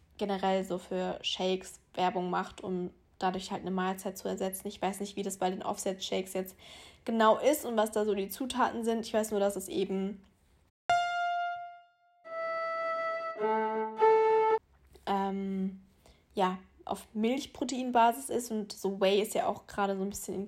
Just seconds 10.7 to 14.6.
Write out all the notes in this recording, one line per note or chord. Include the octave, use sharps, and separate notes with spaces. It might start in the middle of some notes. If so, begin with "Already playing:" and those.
F5
E5
A3
A4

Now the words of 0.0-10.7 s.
generell so für Shakes Werbung macht, um dadurch halt eine Mahlzeit zu ersetzen. Ich weiß nicht, wie das bei den Offset-Shakes jetzt genau ist und was da so die Zutaten sind. Ich weiß nur, dass es eben